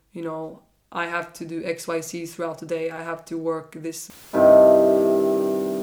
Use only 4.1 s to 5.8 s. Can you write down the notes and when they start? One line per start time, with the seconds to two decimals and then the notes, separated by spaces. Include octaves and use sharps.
4.33 G2 C3 D#3 E4